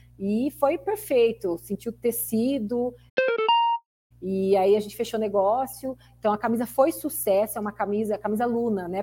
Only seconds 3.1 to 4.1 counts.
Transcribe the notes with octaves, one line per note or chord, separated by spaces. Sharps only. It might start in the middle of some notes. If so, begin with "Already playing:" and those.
C5
A#4
A4
A#5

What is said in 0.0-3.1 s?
e foi perfeito. Sentiu tecido